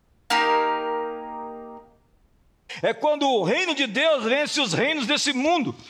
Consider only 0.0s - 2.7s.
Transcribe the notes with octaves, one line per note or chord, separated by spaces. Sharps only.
A#3 D#4 G4 A#4